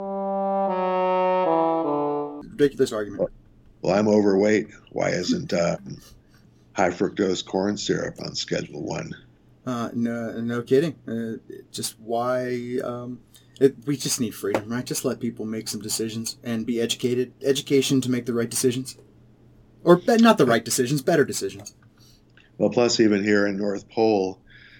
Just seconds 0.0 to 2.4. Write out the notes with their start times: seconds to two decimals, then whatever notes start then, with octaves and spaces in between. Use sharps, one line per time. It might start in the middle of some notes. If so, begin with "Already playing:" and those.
Already playing: G3
0.68 F#3
1.46 E3
1.84 D3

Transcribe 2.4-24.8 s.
Ridiculous argument. well i'm overweight why isn't um, high fructose corn syrup on schedule one Uh, no, no kidding. Uh, just why um, it, we just need freedom, right? Just let people make some decisions and be educated. Education to make the right decisions, or be- not the right decisions, better decisions. Well, plus, even here in North Pole,